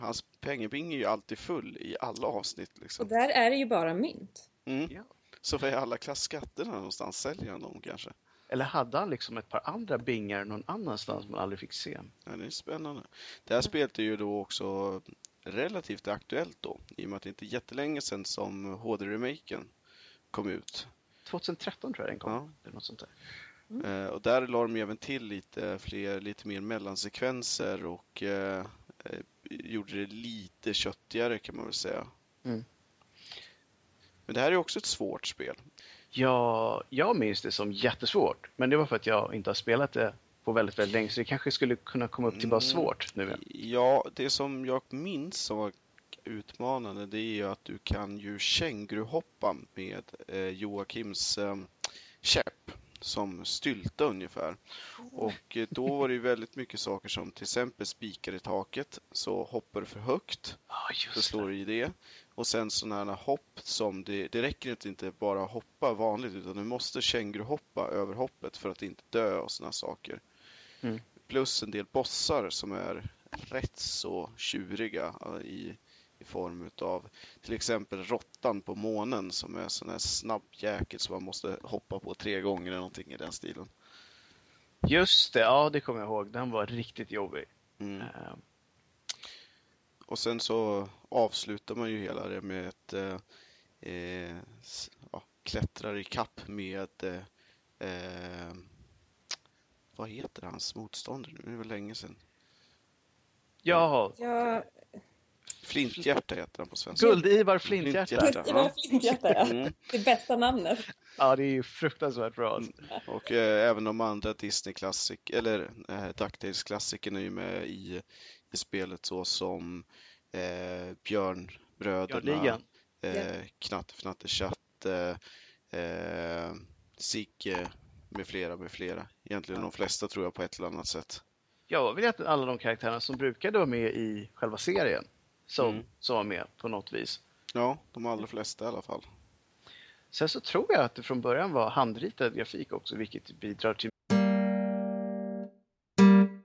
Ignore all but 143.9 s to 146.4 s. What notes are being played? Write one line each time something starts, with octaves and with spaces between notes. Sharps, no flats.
G3 A#3
G3 A#3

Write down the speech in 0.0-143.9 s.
Hans pengebing är ju alltid full i alla avsnitt. Och Liksom. där är det ju bara mynt. Mm. Ja. Så vad är alla klasskatterna någonstans? Säljer han dem kanske? Eller hade han liksom ett par andra bingar någon annanstans man aldrig fick se? Ja, det är spännande. Det här spelet är ju då också relativt aktuellt då, i och med att det inte är jättelänge sedan som HD-remaken kom ut. 2013 tror jag den kom. Ja. Eller något sånt där. Eh, och där la de även till lite fler, lite mer mellansekvenser och eh, eh, gjorde det lite köttigare kan man väl säga. Mm. Men det här är också ett svårt spel. Ja, jag minns det som jättesvårt. Men det var för att jag inte har spelat det på väldigt, väldigt länge. Så det kanske skulle kunna komma upp till bara Mm. svårt nu. Ja, det som jag minns som var utmanande det är ju att du kan ju känguruhoppa med eh, Joakims eh, käpp som stylta ungefär. Och eh, då var det ju väldigt mycket saker som till exempel spikar i taket så hoppar du för högt Ja, så det. du i det. Och sen sådana här hopp som det, det räcker inte inte bara hoppa vanligt utan du måste känguruhoppa över hoppet för att inte dö och sådana saker. Mm. Plus en del bossar som är rätt så tjuriga eh, i, i form utav till exempel råttan på månen som är sån här snabb jäkel som man måste hoppa på tre gånger eller någonting i den stilen. Just det, ja det kommer jag ihåg. Den var riktigt jobbig. Mm. Eh, Och sen så avslutar man ju hela det med ett eh, eh, ja, klättrar i kapp med eh, eh, vad heter hans motståndare nu? Det är väl länge sedan. Ja, Ja, Flinthjärta heter han på svenska. Guld-Ivar Flinthjärta. Flinthjärta. det var Flinthjärta, ja. Mm. Det bästa namnet. Ja, det är ju fruktansvärt bra. alltså. Och eh, även de andra Disney-klassik eller eh, DuckTales-klassikerna är ju med i, i spelet så som eh, Björnbröderna, eh, Knatte Fnatte Chatt, eh, Sigge med flera med flera. Egentligen de flesta tror jag på ett eller annat sätt. Jag vet att alla de karaktärerna som brukade vara med i själva serien som, Mm. som var med på något vis. Ja, de allra flesta i alla fall. Sen så tror jag att det från början var handritad grafik också, vilket bidrar till